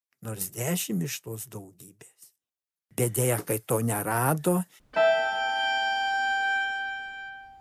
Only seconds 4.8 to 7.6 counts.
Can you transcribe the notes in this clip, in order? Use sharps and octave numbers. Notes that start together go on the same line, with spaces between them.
E5 G5 A5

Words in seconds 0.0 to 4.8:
nors dešimt iš tos daugybės. Bet dėja, kai to nerado